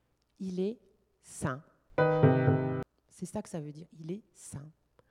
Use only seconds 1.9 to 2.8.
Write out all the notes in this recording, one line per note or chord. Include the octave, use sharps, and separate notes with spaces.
D#3 B4
C3
C3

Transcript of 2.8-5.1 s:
C'est ça que ça veut dire. Il est saint.